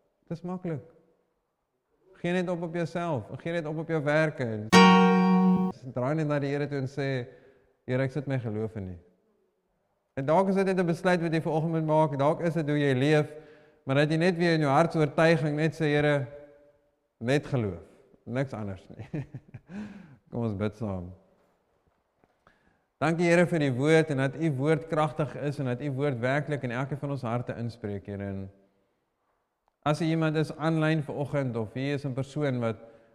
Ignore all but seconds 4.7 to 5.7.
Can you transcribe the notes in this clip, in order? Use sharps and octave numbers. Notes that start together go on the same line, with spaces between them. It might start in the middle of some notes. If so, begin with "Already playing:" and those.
F#3 F#4 A#4 G5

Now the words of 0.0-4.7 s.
Dit is maklik. Geen net op op jouself, geen net op op jou werke.